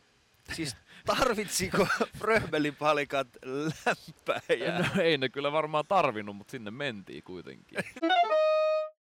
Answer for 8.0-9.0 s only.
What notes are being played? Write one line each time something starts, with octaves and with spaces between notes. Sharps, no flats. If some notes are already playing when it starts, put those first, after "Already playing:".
E4
F#5
F5
A4
D#5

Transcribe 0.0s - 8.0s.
Siis tarvitsiko Fröbelin palikat lämpäjää? No ei ne kyllä varmaan tarvinnut, mutta sinne mentiin kuitenkin.